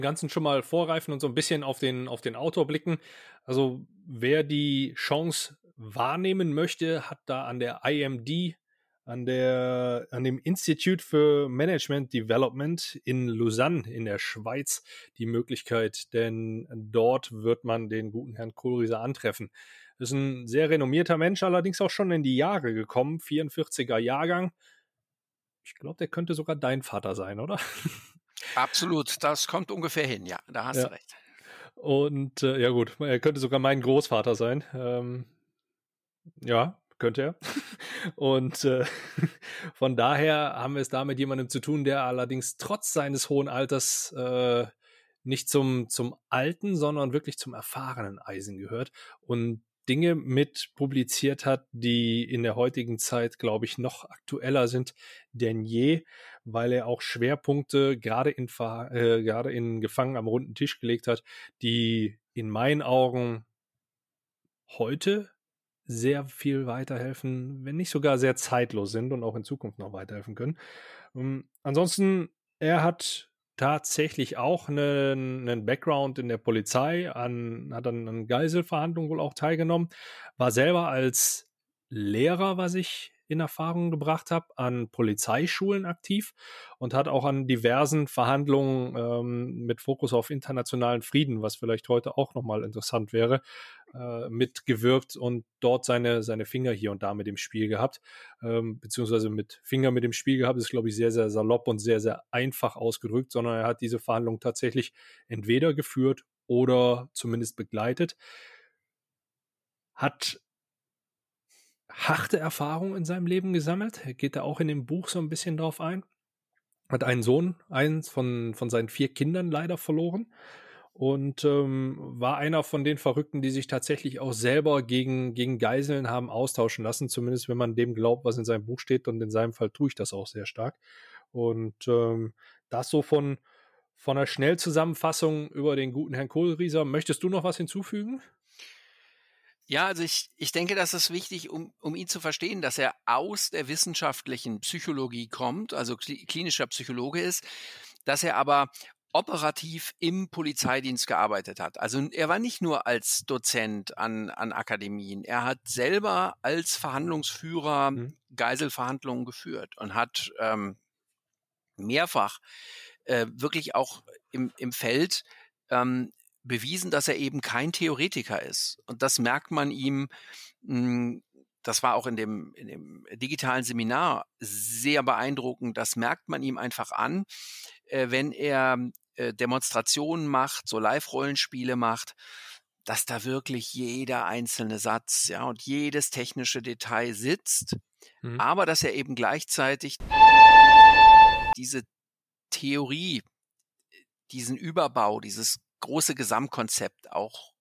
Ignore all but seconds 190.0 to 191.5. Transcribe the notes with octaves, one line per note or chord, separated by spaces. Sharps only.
A5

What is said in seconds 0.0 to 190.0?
Ganzen schon mal vorreifen und so ein bisschen auf den, auf den Autor blicken. Also wer die Chance wahrnehmen möchte, hat da an der IMD an der, an dem Institute für Management Development in Lausanne in der Schweiz die Möglichkeit, denn dort wird man den guten Herrn Kohlrieser antreffen. Das ist ein sehr renommierter Mensch, allerdings auch schon in die Jahre gekommen, 44er Jahrgang. Ich glaube, der könnte sogar dein Vater sein, oder? Absolut, das kommt ungefähr hin, ja, da hast ja. du recht. Und äh, ja gut, er könnte sogar mein Großvater sein. Ähm, ja, könnte er. Und äh, von daher haben wir es da mit jemandem zu tun, der allerdings trotz seines hohen Alters äh, nicht zum, zum alten, sondern wirklich zum erfahrenen Eisen gehört. Und Dinge mit publiziert hat, die in der heutigen Zeit, glaube ich, noch aktueller sind denn je, weil er auch Schwerpunkte gerade in, äh, gerade in Gefangen am runden Tisch gelegt hat, die in meinen Augen heute sehr viel weiterhelfen, wenn nicht sogar sehr zeitlos sind und auch in Zukunft noch weiterhelfen können. Ähm, ansonsten, er hat tatsächlich auch einen, einen Background in der Polizei, an, hat dann an Geiselverhandlungen wohl auch teilgenommen, war selber als Lehrer, was ich in Erfahrung gebracht habe, an Polizeischulen aktiv und hat auch an diversen Verhandlungen ähm, mit Fokus auf internationalen Frieden, was vielleicht heute auch nochmal interessant wäre, äh, mitgewirkt und dort seine, seine Finger hier und da mit dem Spiel gehabt, ähm, beziehungsweise mit Finger mit dem Spiel gehabt, ist, glaube ich, sehr, sehr salopp und sehr, sehr einfach ausgedrückt, sondern er hat diese Verhandlungen tatsächlich entweder geführt oder zumindest begleitet. Hat harte Erfahrungen in seinem Leben gesammelt. Er geht da auch in dem Buch so ein bisschen drauf ein. Hat einen Sohn, eins von, von seinen vier Kindern leider verloren. Und ähm, war einer von den Verrückten, die sich tatsächlich auch selber gegen, gegen Geiseln haben austauschen lassen, zumindest wenn man dem glaubt, was in seinem Buch steht. Und in seinem Fall tue ich das auch sehr stark. Und ähm, das so von, von einer Schnellzusammenfassung über den guten Herrn Kohlrieser. Möchtest du noch was hinzufügen? Ja, also ich, ich denke, das ist wichtig, um, um ihn zu verstehen, dass er aus der wissenschaftlichen Psychologie kommt, also klinischer Psychologe ist, dass er aber operativ im Polizeidienst gearbeitet hat. Also er war nicht nur als Dozent an, an Akademien, er hat selber als Verhandlungsführer mhm. Geiselverhandlungen geführt und hat ähm, mehrfach äh, wirklich auch im, im Feld ähm, bewiesen, dass er eben kein Theoretiker ist. Und das merkt man ihm, hm, das war auch in dem, in dem digitalen Seminar sehr beeindruckend. Das merkt man ihm einfach an, äh, wenn er äh, Demonstrationen macht, so Live-Rollenspiele macht, dass da wirklich jeder einzelne Satz, ja, und jedes technische Detail sitzt, mhm. aber dass er eben gleichzeitig